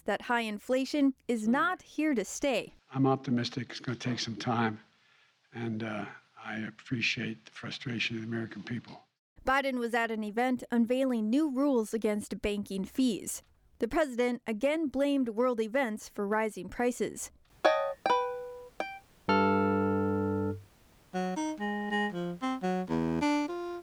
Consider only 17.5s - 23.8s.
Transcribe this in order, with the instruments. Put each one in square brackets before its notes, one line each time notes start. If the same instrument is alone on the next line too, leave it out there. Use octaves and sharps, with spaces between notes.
[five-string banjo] C#5 D#5 F#5 G5 A5
B4 G5
G5
[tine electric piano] G2 A4 F6
[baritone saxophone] F#3
D#4
G#3
G#3
F3
C4
F#3
E2
D4
F4